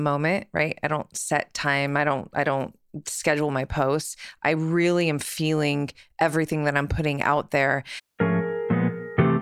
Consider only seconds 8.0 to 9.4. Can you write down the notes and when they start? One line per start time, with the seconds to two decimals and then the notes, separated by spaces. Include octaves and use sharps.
8.20 G#2 F3 A3 C#4 G#4 A#4
8.70 A#2 F3 G#3 B3
9.18 C3 E3 A3 C4 G4 A4